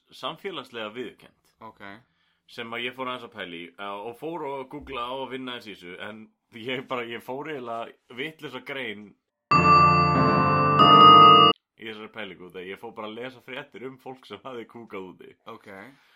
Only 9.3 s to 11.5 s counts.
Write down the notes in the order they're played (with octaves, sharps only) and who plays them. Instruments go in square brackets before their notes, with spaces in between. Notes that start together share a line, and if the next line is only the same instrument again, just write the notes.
[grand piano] F2 D3 F3 [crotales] D6
[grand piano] G2 D3 A3 C4
[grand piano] G2 D#3 A3 D4 F4 [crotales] D#6
[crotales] D#6
D6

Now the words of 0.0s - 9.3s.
samfélagslega viðkend Ok, sem að ég fór aðeins að pæli og fór og googla á að vinna þess í þessu en ég bara, ég fór eiginlega vitlis að grein